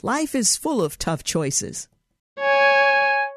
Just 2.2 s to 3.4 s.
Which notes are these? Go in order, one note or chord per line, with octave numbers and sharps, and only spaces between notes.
C#5 G#5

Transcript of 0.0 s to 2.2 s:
Life is full of tough choices.